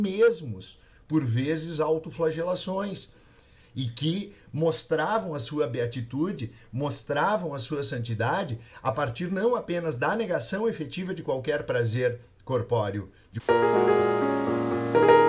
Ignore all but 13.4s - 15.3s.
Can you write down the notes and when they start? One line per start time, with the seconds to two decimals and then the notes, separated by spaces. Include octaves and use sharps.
13.49 A#2 A#4
13.62 G#4
13.73 G#3 F#4
13.88 G#4
13.98 A#2
14.22 C#4
14.47 A#2
14.71 A#2
14.95 D#3 A#4
15.03 G#4
15.08 A#4